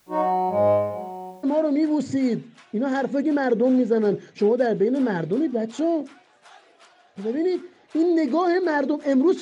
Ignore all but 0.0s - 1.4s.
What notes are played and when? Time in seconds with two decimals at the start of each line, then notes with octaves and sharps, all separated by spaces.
0.09 F#3 D#4 F#4
0.49 G#2 G#3
0.90 F#3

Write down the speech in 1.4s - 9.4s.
ما رو میبوسید. اینا حرفایی مردم می‌زنن. شما در بین مردمید بچه ببینید این نگاه مردم امروز